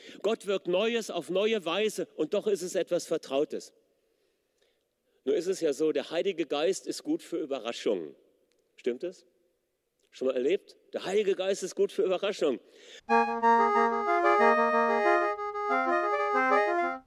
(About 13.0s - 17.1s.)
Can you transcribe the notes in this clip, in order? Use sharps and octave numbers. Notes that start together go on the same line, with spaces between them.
A#3 G#5
A#3
A#3 A#5
G#4
A#3 A#5
G#4
F4 F5
G#4 D5
A#3 D#5
A#3
A#3
G#4
F4
G#4
G#4
G#4
C4 F5
F4 D#5
G#4
D5
G#4
C4 C5
G#4 D5
D#5
F4
C4 F5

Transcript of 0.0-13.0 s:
Gott wirkt Neues auf neue Weise und doch ist es etwas Vertrautes. Nur ist es ja so, der Heilige Geist ist gut für Überraschungen. Stimmt es? Schon mal erlebt? Der Heilige Geist ist gut für Überraschungen.